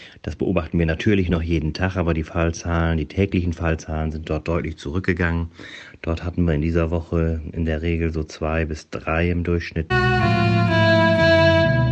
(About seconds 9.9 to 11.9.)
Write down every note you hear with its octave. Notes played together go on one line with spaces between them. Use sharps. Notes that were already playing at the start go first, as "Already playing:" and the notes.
Already playing: C2 B2 G#3 F#4
A2 F3 G#3 C4 F4
G#2 F3 A3 E4
F#2 D3 G3 A#3 E4
C#2 B2 G3 A#3